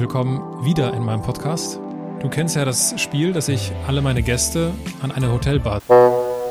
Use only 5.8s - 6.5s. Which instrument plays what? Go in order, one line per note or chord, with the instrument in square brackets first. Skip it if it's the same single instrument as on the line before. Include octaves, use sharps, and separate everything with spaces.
[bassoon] B2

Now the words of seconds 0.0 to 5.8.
willkommen wieder in meinem Podcast. Du kennst ja das Spiel, dass ich alle meine Gäste an eine Hotelbar